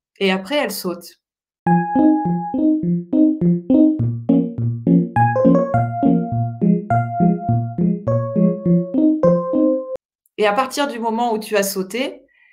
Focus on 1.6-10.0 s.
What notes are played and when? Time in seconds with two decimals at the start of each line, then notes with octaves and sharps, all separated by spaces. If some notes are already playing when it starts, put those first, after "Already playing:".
1.66 F3 G#5
1.96 C4 D#4
2.25 F3
2.54 C4 D#4
2.83 F3
3.13 C4 D#4
3.41 F3
3.70 C4 D#4
3.99 A#2
4.29 F3 A#3 C#4
4.58 A#2
4.87 F3 A#3 C#4
5.16 A#2 G#5
5.36 C5
5.45 F3 A#3 C#4
5.55 C#5
5.74 A#2 F5
6.03 F3 A#3 C#4
6.32 A#2
6.62 F3 G#3
6.90 A#2 F5
7.20 F3 G#3
7.49 A#2
7.78 F3 G#3
8.07 A#2 C#5
8.36 F3 G#3
8.66 F3
8.94 C4 D#4
9.23 F3 C5
9.53 C4 D#4